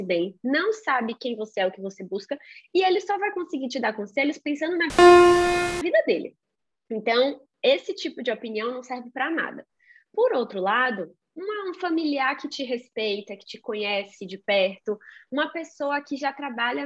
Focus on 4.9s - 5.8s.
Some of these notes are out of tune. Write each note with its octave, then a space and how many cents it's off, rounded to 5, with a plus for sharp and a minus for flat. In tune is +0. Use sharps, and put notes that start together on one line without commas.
F4 +15